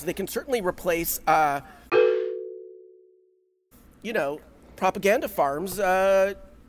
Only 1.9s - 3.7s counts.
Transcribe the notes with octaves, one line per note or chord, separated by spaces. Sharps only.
F4 F#4 A4 B4